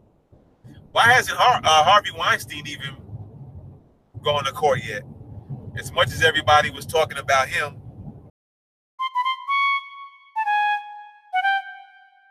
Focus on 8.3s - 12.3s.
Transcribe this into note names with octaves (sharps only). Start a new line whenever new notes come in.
C6
B5
C6
C#6
A5
G#5
F#5
G5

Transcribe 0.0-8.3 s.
Why hasn't Har- uh, Harvey Weinstein even gone to court yet? As much as everybody was talking about him,